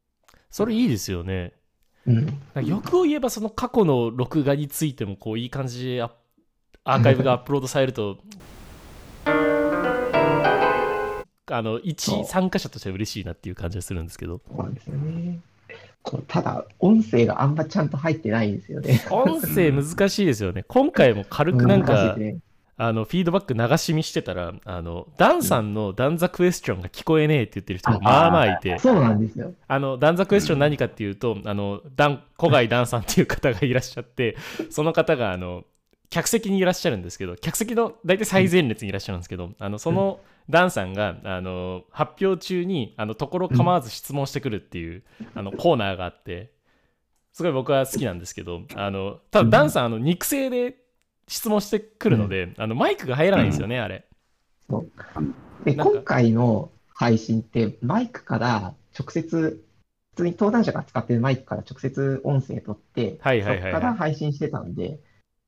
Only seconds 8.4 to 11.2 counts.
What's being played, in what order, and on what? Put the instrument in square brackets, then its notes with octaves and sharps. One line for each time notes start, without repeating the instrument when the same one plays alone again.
[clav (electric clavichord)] D#3 D4
F3
B3
A1 D3 E4 A#4 E5
B2 G#4 F#5 G5
G#4 A4 B4 C5